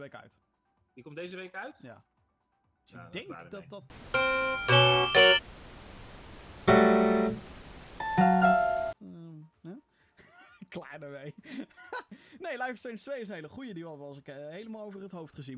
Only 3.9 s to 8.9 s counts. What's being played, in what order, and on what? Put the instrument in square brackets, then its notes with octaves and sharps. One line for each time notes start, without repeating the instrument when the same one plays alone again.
[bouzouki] C4 [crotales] F6 D7
[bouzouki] B2 C#4 [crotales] D6 E7 G7
[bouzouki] F#3 A#4 [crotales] A6 D7 F#7
[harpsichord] F#3 G3 A3 F#4
[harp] A5
F#3 F5
E5 F5 F6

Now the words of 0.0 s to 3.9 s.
week uit. Die komt deze week uit? Ja. Dus Nou, ik denk dat dat...